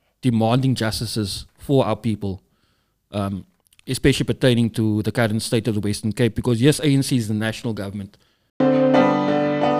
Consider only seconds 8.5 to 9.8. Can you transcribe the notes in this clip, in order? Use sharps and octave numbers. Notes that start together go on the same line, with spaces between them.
D3 C4
G3 B3 D4
D3
B3 D4